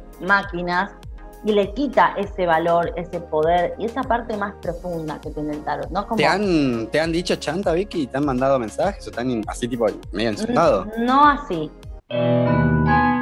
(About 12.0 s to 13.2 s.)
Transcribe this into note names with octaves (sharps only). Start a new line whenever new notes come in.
B2 E3 D5 D#5
D#2 E4 B5 F#6
B3 G#5 A5 C6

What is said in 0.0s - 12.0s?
máquinas, y le quita ese valor, ese poder y esa parte más profunda que tiene el tarot. ¿no? ¿Te, han, ¿Te han dicho chanta, Vicky? ¿Te han mandado mensajes o están así tipo medio insultado? No así,